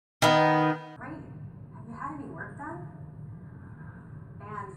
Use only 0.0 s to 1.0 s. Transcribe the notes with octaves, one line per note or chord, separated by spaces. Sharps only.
D#3 B3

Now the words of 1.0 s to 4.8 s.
great. Have you had any work done? And